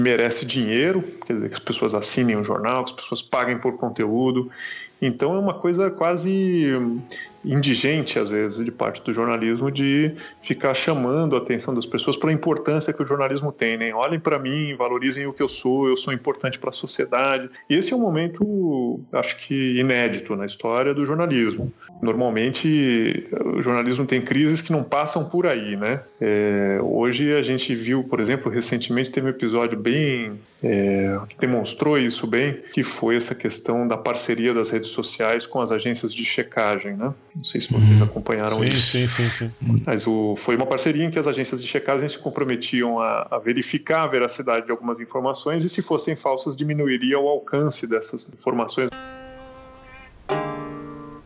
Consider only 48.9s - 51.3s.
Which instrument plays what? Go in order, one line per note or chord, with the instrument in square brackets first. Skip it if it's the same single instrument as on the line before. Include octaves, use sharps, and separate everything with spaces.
[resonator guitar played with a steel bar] C4
[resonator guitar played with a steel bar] D3 D#3 A#3 [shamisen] G#3 G4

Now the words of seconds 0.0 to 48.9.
merece dinheiro, quer dizer, que as pessoas assinem o um jornal, que as pessoas paguem por conteúdo. Então é uma coisa quase indigente, às vezes, de parte do jornalismo de ficar chamando a atenção das pessoas para a importância que o jornalismo tem. Né? Olhem para mim, valorizem o que eu sou, eu sou importante para a sociedade. E esse é um momento, acho que, inédito na história do jornalismo. Normalmente, o jornalismo tem crises que não passam por aí. Né? É, hoje a gente viu, por exemplo, recentemente teve um episódio bem. É, que demonstrou isso bem, que foi essa questão da parceria das redes sociais com as agências de checagem. Né? Não sei se vocês acompanharam sim, isso. Sim, sim, sim. Mas o, foi uma parceria em que as agências de checagem se comprometiam a, a, verificar a veracidade de algumas informações e, se fossem falsas, diminuiria o alcance dessas informações